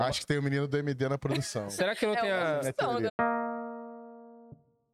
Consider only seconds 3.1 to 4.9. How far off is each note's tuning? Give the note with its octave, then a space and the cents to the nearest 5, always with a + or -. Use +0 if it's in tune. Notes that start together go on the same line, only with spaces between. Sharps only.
A#3 +0 D#5 +0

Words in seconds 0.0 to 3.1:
Acho que tem o menino do MD na produção. Será que não É tem a... também.